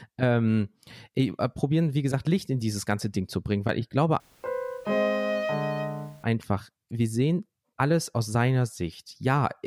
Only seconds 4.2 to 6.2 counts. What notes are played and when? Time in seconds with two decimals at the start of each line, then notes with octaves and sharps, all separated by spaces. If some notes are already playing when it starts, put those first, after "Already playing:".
4.44 B4 C5
4.86 G#3 C4 D#5
5.49 D3 G#3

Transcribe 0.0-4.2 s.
ähm, eh, äh, probieren, wie gesagt, Licht in dieses ganze Ding zu bringen, weil ich glaube